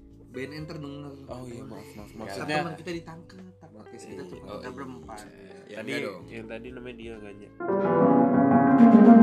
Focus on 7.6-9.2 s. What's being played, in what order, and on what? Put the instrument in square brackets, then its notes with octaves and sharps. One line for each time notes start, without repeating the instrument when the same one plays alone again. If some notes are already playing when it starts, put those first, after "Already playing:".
Already playing: [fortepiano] F4
G3
E3
C#3
C#3
C#3
C#3
C4
[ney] A#3
[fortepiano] C4
[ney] G#3
[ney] A#3 [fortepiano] C4